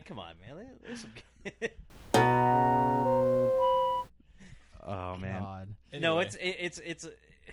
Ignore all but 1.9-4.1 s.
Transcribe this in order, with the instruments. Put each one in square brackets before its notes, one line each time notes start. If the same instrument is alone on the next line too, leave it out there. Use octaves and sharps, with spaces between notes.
[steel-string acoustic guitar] B2 [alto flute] A#5
[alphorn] C#3
C5
[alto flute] B5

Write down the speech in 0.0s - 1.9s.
Come on, man. There's some.